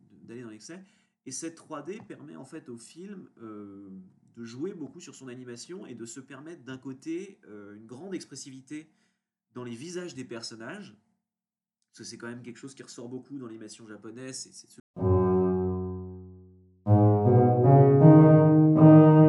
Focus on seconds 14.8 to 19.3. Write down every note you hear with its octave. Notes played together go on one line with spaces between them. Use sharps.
F#2
G#2
B2
C#3
D#3
D#3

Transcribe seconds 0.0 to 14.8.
d'aller dans l'excès. Et cette 3D permet en fait au film euh, de jouer beaucoup sur son animation et de se permettre d'un côté euh, une grande expressivité dans les visages des personnages, parce que c'est quand même quelque chose qui ressort beaucoup dans l'animation japonaise, c'est ce